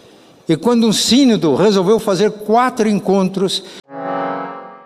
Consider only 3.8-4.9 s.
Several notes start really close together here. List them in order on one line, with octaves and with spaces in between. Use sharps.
C#3 E3 C4 F#3 A#3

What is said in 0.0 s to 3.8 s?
e quando um sínodo resolveu fazer quatro encontros